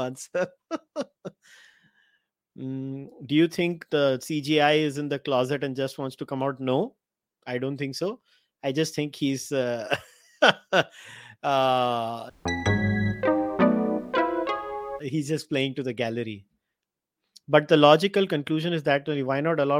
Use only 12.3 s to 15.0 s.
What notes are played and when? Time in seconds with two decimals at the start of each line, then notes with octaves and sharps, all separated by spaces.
12.45 F2 G#5 B6
12.66 G1 G#2 F#3 G#3 G#6 B6
13.23 D#4 G4 C5
13.59 F#3 A3 B3 D#4 D5
14.14 E4 F4 B4 C5
14.47 G#4 C#5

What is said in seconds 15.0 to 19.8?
he's just playing to the gallery but the logical conclusion is that why not allow